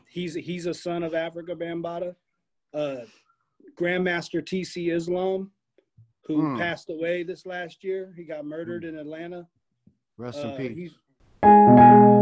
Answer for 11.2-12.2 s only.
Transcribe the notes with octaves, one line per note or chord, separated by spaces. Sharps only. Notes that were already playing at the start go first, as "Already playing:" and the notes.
G#3 G#5
B2
G#5
G#3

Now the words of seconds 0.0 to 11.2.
He's he's a son of Africa Bambaataa. Uh, Grandmaster TC Islam, who Hmm. passed away this last year. He got murdered in Atlanta. Rest Uh, in peace.